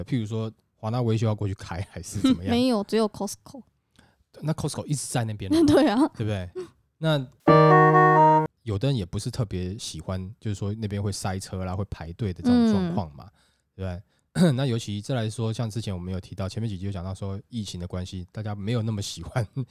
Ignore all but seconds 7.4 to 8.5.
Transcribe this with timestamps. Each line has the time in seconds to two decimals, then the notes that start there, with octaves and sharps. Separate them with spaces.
7.48 D#3 D5
7.70 F#4
7.93 F#4
8.14 D#4